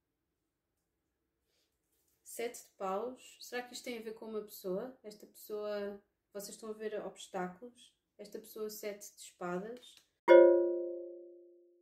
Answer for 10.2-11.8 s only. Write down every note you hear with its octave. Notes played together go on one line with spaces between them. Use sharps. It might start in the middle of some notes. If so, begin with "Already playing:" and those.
F4 G4 C5 C#5 D#5